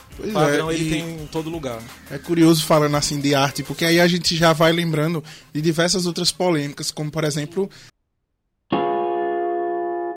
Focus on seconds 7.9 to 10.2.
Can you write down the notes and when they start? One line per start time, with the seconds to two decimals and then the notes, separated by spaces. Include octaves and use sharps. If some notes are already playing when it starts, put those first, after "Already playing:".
8.72 F4 G#4 B4 C#5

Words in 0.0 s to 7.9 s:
pois padrão, é, ele tem em todo lugar. É curioso falando assim de arte, porque aí a gente já vai lembrando de diversas outras polêmicas, como por exemplo,